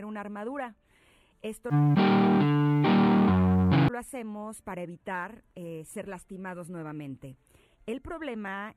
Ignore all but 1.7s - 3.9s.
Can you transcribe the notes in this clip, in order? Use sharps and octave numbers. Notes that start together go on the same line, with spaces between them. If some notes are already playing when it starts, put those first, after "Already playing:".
Already playing: D3
G3 A#3 D#4 G4
D3
G3 A#3 D#4 G4
F#2
C#3 E3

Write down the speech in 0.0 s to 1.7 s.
una armadura. Esto